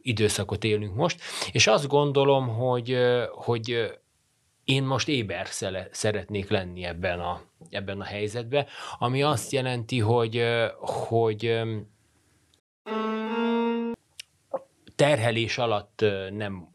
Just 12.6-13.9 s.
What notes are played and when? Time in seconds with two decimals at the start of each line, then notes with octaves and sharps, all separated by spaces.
12.86 A3
13.29 A#3